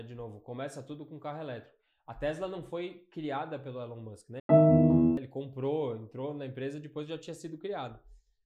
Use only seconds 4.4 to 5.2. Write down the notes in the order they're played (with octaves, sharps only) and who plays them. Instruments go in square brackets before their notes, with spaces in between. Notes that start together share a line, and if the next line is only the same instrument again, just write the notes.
[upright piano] D#3 E5
E2
E2